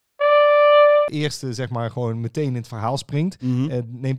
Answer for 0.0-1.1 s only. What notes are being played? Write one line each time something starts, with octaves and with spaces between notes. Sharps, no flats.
D5